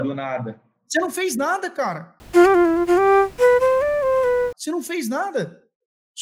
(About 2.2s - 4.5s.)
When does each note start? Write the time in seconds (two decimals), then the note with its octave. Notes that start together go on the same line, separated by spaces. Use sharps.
2.34 F4
2.45 G4
2.55 F4
2.65 E4
2.77 F4
2.87 F4
2.98 G4
3.39 B4
3.60 C5
3.81 D5
4.02 C5
4.24 B4